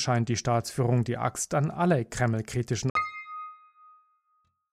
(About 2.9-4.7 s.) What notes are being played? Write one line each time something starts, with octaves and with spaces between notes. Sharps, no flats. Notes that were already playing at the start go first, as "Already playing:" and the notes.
D#6 C7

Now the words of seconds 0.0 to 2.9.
scheint die Staatsführung die Axt an alle Kreml-kritischen